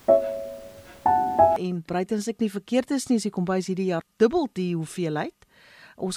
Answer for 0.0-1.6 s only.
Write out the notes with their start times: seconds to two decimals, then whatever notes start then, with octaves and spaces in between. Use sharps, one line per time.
0.08 C#5 E5
1.06 F#5 A5
1.39 E5 G#5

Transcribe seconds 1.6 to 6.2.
en breiten as ek nie verkeerd is nie, is die kombuis hierdie jaar dubbel die hoeveelheid. Ons